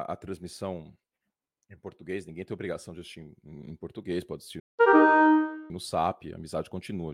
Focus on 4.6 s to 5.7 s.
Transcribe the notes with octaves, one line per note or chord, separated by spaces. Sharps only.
A#4
G4
D#4